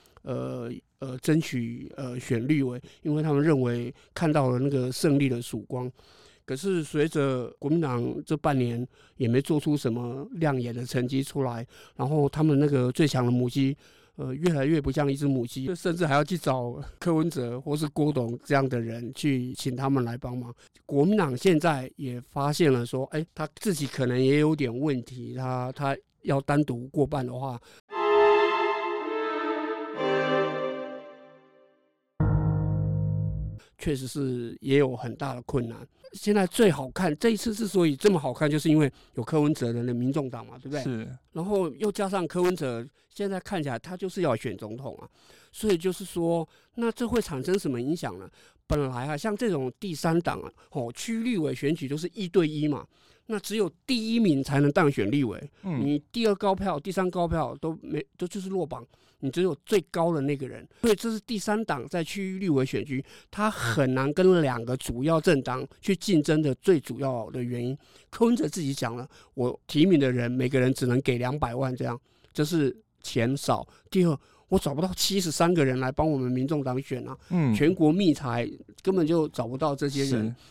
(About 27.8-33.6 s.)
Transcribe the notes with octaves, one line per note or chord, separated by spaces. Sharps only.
F4 G#4 E5 A5 A#5 C6
D#4 E4 A4
D#3 C4 G4 C5 D5
A#1 G#2 D#3